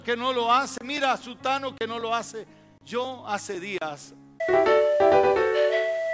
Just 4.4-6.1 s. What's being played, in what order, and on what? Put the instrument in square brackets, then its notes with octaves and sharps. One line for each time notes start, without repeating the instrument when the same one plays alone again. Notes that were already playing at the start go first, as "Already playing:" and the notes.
Already playing: [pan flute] E5
[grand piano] F#4
E4 G4
[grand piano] F#4 A4 [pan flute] D5
[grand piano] E4 G4
G4 B4
G4 B4
[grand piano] F#4 A4 [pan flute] C5
[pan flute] D5
E5